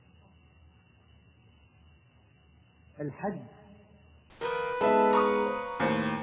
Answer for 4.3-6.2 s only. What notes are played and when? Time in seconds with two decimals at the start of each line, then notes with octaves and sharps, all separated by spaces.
4.41 D#3 F3 A#3 A#4 B4
4.81 G#3 B3 D#4 A4 E5 A5 B5
5.13 C#5 F5 A#5 C#6 D#6
5.46 C5
5.80 D#2 A2 C5 C7 C#7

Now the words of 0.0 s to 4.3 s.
الحد